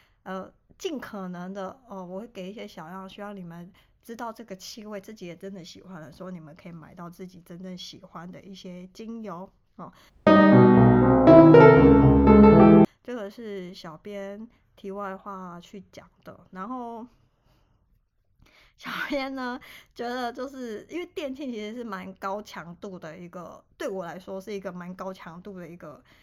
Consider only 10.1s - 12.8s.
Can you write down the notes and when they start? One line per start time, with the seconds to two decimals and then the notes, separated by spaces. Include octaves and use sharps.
10.26 G3 D#4
10.52 B2
10.77 B1
11.02 C4
11.27 D#3 E4
11.52 C3 A#4
11.60 A4
11.76 C#2
12.02 C#2
12.27 G#3 A4
12.43 A4
12.52 E3
12.60 G4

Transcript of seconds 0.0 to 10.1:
呃尽可能的哦、呃，我会给一些小样，希望你们知道这个气味，自己也真的喜欢的时候，你们可以买到自己真正喜欢的一些精油哦。